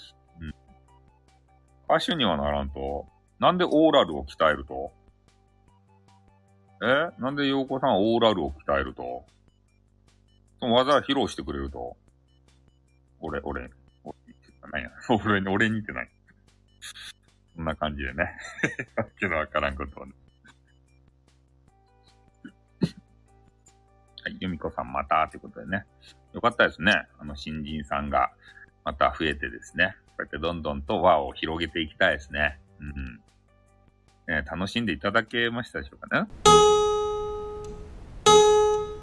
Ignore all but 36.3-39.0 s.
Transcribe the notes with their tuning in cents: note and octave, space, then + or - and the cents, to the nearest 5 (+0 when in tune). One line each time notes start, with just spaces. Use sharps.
G#4 +20
G#4 +30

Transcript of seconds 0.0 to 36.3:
うん。歌手にはならんとなんでオーラルを鍛えると？え？なんで洋子さんオーラルを鍛えると？その技披露してくれると？俺、俺、俺にって何や。俺に、俺にって何そんな感じでね。わけのわからんことをね。はい、由美子さんまた、ということでね。よかったですね。あの、新人さんがまた増えてですね。こうやってどんどんと輪を広げていきたいですね。うん。ね、楽しんでいただけましたでしょうかね。